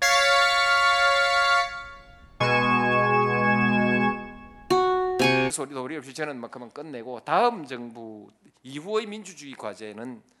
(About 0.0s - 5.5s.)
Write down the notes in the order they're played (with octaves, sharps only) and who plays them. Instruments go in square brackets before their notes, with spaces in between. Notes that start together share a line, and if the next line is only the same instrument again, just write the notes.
[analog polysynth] C#5 F5 A6 B6 C#7
B2 G#3 G#5 C#6 G#6 E7
[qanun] F#4
C3 G#5 C#6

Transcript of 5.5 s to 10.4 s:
소리 도리 없이 저는 막 그만 끝내고 다음 정부 이후의 민주주의 과제는